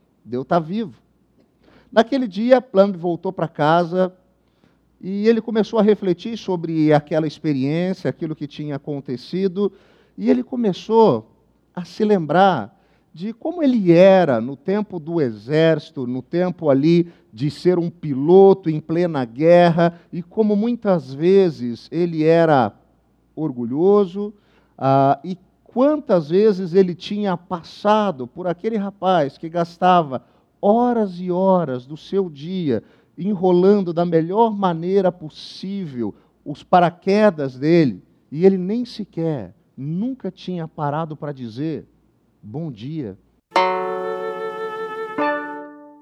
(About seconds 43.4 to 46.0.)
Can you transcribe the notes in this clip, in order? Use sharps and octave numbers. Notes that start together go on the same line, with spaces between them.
F#3 A4 C6
D4 D5 A5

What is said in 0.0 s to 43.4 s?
de eu estar vivo. Naquele dia, Plumb voltou para casa e ele começou a refletir sobre aquela experiência, aquilo que tinha acontecido, e ele começou a se lembrar de como ele era no tempo do exército, no tempo ali de ser um piloto em plena guerra, e como muitas vezes ele era orgulhoso, ah, e quantas vezes ele tinha passado por aquele rapaz que gastava horas e horas do seu dia enrolando da melhor maneira possível os paraquedas dele, e ele nem sequer, nunca tinha parado para dizer bom dia